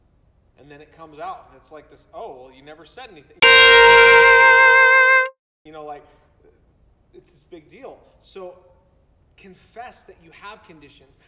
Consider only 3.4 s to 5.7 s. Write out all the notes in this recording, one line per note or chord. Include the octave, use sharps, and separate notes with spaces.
A#4 C5